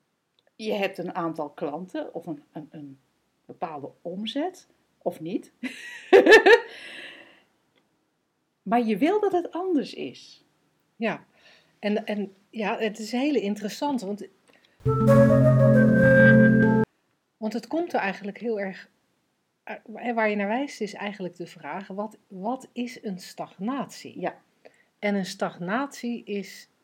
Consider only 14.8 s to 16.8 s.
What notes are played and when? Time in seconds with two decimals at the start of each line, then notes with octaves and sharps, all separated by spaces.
14.86 C3 A4
15.00 A3
15.07 C#5
15.15 C3
15.29 C3 D#5
15.44 C3 D#5
15.58 A3 C#5
15.74 A3 C5
15.88 F#3
15.96 C5
16.04 C3
16.18 A3
16.33 A3
16.48 A3
16.62 A4